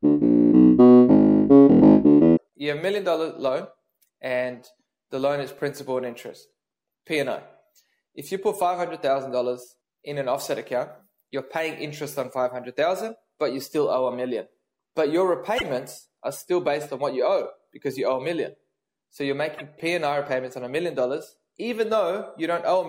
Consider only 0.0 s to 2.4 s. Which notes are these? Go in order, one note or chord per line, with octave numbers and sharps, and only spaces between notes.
D2
A#1
B1
B2
G#1
C#3
E1
G#1
D2
E2